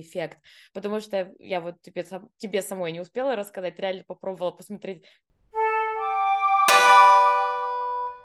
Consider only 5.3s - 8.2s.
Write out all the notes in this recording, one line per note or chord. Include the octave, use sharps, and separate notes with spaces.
A4
G5 D6
B4 D5 B5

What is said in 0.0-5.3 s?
эффект, потому что я вот тебе, тебе самой не успела рассказать, реально попробовала посмотреть